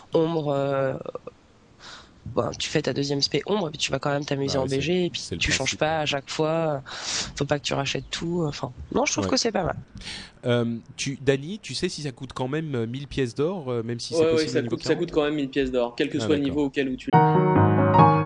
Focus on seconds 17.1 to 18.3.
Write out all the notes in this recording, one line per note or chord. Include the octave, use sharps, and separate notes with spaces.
D#3 F#5 A#5
F#3
G#2
C#4
A#5
D#3 G#5 C#6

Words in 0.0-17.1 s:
ombre. Euh, bah, tu fais ta deuxième spé ombre, et puis tu vas quand même t'amuser Bah en BG et puis tu changes pas ouais. à chaque fois. Faut pas que tu rachètes tout. Enfin, non, je trouve Ouais. que c'est pas mal. Euh, tu, Dani, tu sais si ça coûte quand même euh, 1000 pièces d'or, euh, même si c'est ouais, ouais, possible ça au niveau coûte, ça 40? coûte quand même 1000 pièces d'or, quel que Ah, soit le niveau auquel où tu